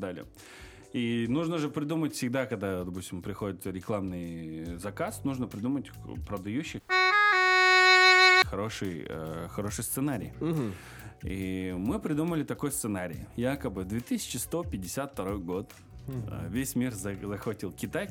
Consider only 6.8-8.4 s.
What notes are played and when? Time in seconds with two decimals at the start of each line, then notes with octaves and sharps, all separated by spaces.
6.90 F#4
7.11 G#4
7.33 F#4